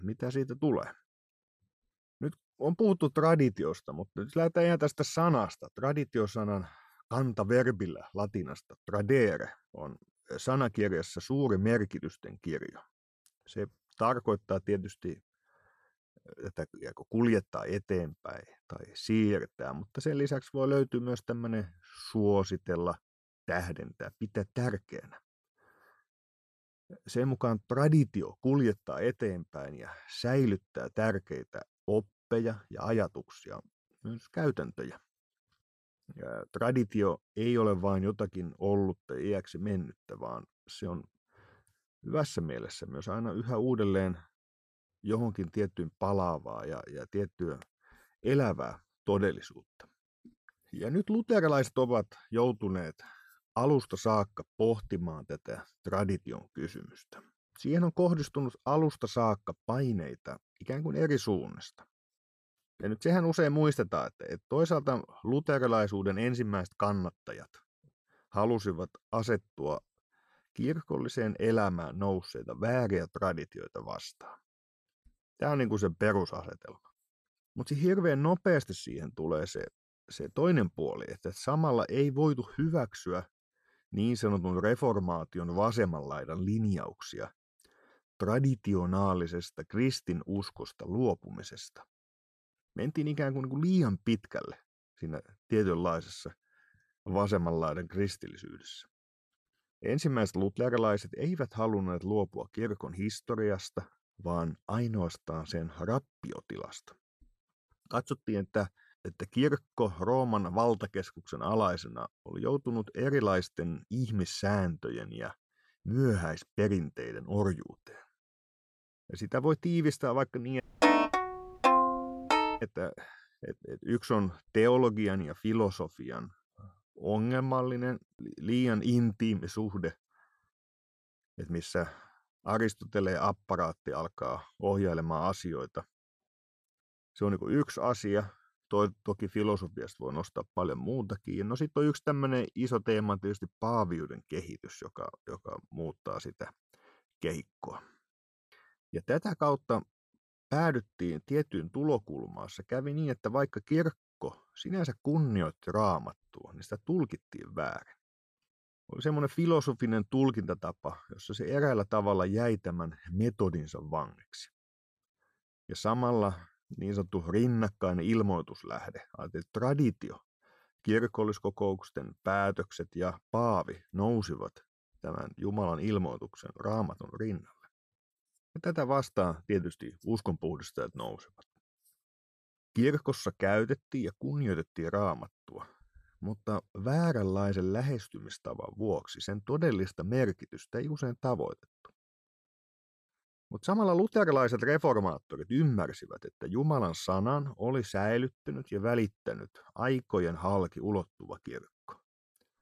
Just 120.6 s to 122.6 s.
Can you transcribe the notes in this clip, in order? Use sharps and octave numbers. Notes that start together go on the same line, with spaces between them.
A3 B3 D4 D#4
F#4
C4 F4
D#4 A4